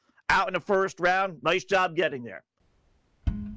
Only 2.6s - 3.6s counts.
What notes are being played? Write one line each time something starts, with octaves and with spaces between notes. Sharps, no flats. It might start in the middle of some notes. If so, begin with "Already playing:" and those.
G#3